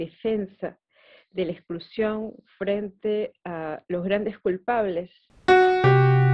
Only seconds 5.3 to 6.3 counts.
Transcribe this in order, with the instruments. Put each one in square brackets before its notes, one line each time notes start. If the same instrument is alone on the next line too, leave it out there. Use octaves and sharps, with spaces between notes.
[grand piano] F#4
[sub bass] C3 [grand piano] G4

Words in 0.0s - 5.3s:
defensa de la exclusión frente a los grandes culpables